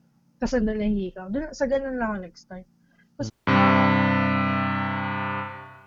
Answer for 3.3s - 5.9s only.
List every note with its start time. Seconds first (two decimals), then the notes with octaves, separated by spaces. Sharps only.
3.47 G2 C3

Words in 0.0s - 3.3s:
Tapos ang hikaw. Dun, sa ganun lang ako nag-start. Tapos